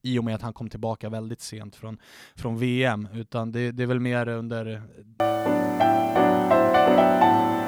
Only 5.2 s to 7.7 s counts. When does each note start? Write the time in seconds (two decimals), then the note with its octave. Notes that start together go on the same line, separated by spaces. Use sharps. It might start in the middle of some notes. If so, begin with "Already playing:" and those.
Already playing: A2 D5 F#5
5.45 F#3 B3 D4
5.80 A2 E5 G5
6.15 F#3 B3 D4 D5 F#5
6.51 A2 C5 E5
6.74 D5 F#5
6.85 F#3 B3 D4
6.98 E5 G5
7.21 A2 F#5 A5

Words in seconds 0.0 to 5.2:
i och med att han kom tillbaka väldigt sent från, från VM, utan det, det är väl mer under